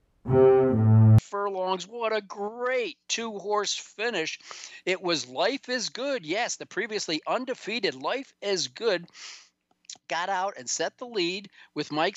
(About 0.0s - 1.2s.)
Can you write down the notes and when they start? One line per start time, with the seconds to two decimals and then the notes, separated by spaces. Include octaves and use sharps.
0.29 C3
0.75 A2